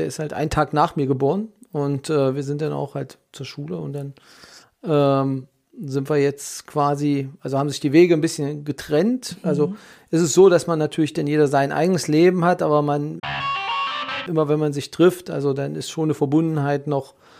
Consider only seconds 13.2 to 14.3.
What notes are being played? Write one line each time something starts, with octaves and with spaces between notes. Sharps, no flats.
C#2
C#5
G4
A#4 C#5
C4 D5
C4 C#4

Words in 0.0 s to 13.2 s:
der ist halt einen Tag nach mir geboren und äh, wir sind dann auch halt zur Schule und dann ähm, sind wir jetzt quasi, also haben sich die Wege ein bisschen getrennt. Also es ist so, dass man natürlich dann jeder sein eigenes Leben hat, aber man,